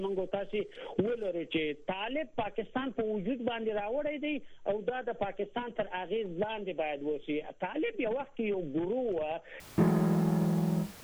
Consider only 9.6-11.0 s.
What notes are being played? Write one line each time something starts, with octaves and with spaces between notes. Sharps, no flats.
E3 F#3 G#3 A3